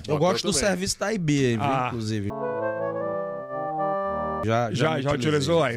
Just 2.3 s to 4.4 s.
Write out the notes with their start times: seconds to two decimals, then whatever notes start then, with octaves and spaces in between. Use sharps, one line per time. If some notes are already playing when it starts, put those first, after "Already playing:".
Already playing: C#3 A3
2.41 B4
2.48 A2
2.61 C5
2.74 E3
2.80 C#5
2.95 C#5
3.00 G3 D5
3.26 C3
3.53 D#3
3.78 G3 D5
4.04 D#2